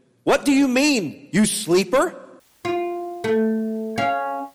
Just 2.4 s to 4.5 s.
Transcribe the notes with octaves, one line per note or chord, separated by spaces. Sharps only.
F4
A3
C#4 F5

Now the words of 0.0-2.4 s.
What do you mean, you sleeper?